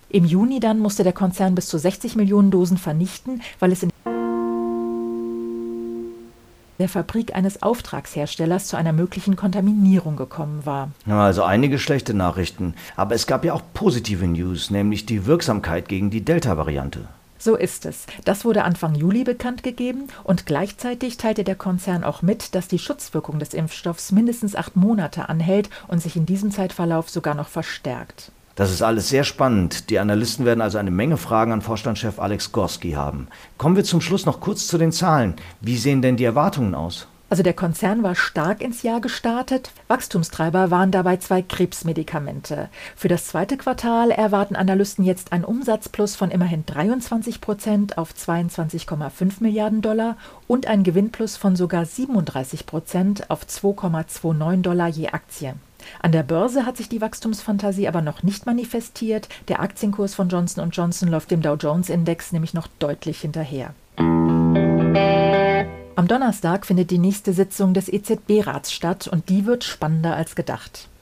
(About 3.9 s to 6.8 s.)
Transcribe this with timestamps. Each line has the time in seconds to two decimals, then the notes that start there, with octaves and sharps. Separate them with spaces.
4.06 A#3 F4